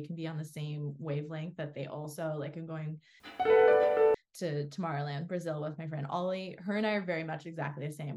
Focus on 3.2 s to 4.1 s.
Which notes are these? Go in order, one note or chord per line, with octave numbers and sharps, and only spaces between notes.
F#5
A4
B4
A4
D5
A4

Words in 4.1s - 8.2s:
to Tomorrowland, Brazil with my friend Ollie. Her and I are very much exactly the same.